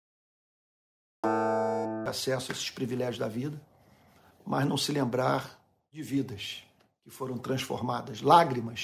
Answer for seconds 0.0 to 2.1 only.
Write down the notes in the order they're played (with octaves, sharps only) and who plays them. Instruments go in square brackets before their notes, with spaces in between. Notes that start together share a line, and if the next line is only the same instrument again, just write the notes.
[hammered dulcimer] A2 [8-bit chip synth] E4 A#4 F#5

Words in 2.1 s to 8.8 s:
acesso a esses privilégios da vida, mas não se lembrar de vidas que foram transformadas, lágrimas